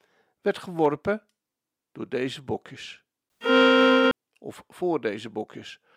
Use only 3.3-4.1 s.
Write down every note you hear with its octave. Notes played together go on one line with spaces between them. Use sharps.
C4 A#4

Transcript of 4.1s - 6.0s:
of voor deze bokjes,